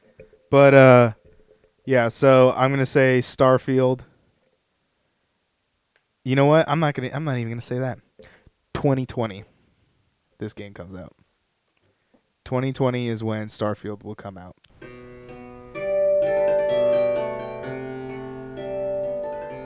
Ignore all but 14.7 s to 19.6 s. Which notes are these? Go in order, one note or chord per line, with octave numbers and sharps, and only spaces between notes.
B2 C5
B3
G3 D5
G3 A4
B4
C5
D5
B2 E5
G5
A3 F#5
G5
C3 F#5
A3 F#5
G3 E5
B3
A4
B4
C5
C3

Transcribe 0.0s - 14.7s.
but uh, yeah. So I'm gonna say Starfield. You know what? I'm not gonna. I'm not even gonna say that. 2020, this game comes out. 2020 is when Starfield will come out.